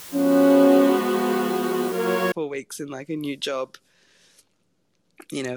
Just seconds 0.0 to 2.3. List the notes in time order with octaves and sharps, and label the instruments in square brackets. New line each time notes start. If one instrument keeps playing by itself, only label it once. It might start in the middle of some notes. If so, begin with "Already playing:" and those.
[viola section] F3 G#3 B3 F#4 [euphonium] C#4
[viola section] F#3 A#3 F4 A#4 C#5